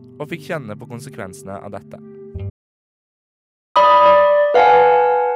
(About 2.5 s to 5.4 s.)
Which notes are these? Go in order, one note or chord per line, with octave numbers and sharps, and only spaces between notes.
D5 B5 D#6
D5
B4 F5 F#5 G#5 A5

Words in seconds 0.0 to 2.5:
og fikk kjenne på konsekvensene av dette.